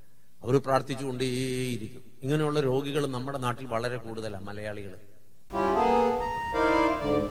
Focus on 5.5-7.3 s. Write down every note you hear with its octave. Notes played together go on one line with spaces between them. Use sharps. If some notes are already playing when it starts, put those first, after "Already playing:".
G3 C#4 E4 F4 G4
A#3 B3 G#4 A4
A#5
D#4 E4 A#4 C5 D5 F5
G#2 D3 D5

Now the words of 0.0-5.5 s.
അവർ പ്രാർത്ഥിച്ചുകൊണ്ടേയിരിക്കും. ഇങ്ങനെയുള്ള രോഗികൾ നമ്മുടെ നാട്ടിൽ വളരെ കൂടുതലാണ് മലയാളികൾ.